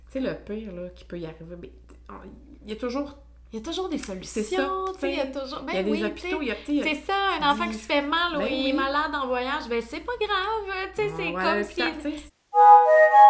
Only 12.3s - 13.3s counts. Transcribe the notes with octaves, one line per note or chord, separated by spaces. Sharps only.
B4 G#5 D#6
D#5
G#5 C#6